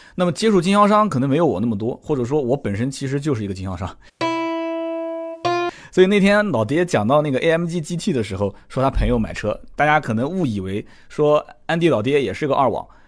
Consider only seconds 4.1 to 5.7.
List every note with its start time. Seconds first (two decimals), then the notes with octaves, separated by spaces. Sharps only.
4.21 E4
5.45 F4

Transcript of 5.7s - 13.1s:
所以那天老爹讲到那个 AMG GT 的时候，说他朋友买车，大家可能误以为说安迪老爹也是个二网。